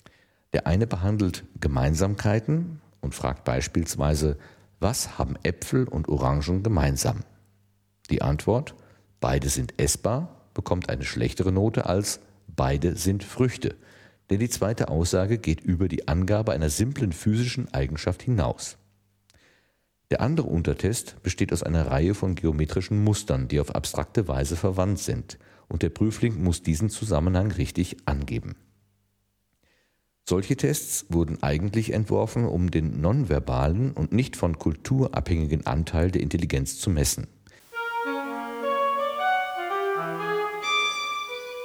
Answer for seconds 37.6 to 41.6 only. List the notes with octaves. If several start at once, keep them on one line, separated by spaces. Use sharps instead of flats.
A#4
C#4
A#3
C#5
D5
F#5
F4
G4
E3
G#4
D6
B4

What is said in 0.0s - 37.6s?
Der eine behandelt Gemeinsamkeiten und fragt beispielsweise, was haben Äpfel und Orangen gemeinsam? Die Antwort, beide sind essbar, bekommt eine schlechtere Note als beide sind Früchte, denn die zweite Aussage geht über die Angabe einer simplen physischen Eigenschaft hinaus. Der andere Untertest besteht aus einer Reihe von geometrischen Mustern, die auf abstrakte Weise verwandt sind, und der Prüfling muss diesen Zusammenhang richtig angeben. Solche Tests wurden eigentlich entworfen, um den nonverbalen und nicht von Kultur abhängigen Anteil der Intelligenz zu messen,